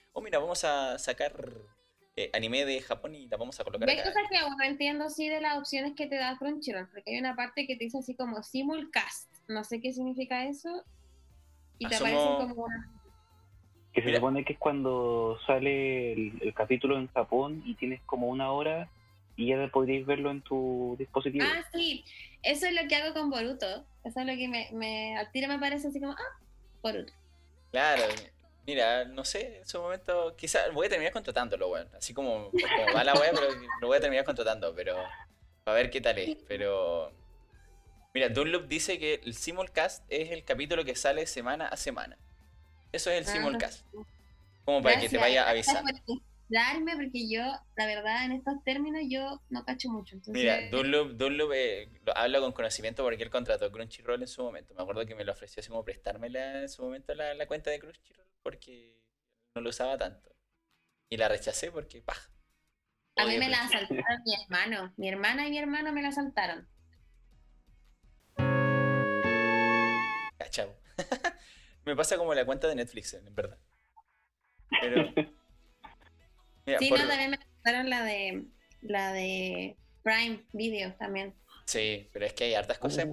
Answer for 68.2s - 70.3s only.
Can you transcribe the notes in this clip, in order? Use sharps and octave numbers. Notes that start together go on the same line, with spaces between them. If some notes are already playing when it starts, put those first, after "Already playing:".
G#2 C3 C#5
A#2 A4 A5 C#6